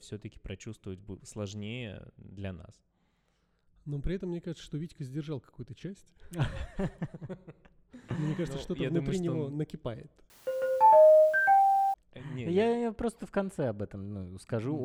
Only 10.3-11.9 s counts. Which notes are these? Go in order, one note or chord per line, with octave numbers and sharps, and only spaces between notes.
C5
C5
A5
D#5
G6
G5